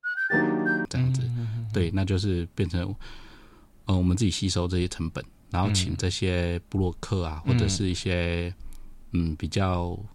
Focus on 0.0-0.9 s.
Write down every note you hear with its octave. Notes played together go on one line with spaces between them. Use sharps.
F#6
G6
D#3 F#3 A#3 D4 G4 A6
G6